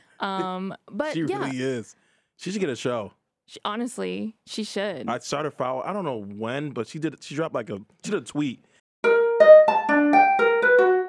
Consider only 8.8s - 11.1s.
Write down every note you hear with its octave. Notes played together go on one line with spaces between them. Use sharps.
A#4
D#5
A5
D4
G5
A#4
B4
F#4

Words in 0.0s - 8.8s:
Um, but She yeah, really is. She should get a show. she- honestly, she should. I started follow. I don't know when, but she did. She dropped like a she did a tweet,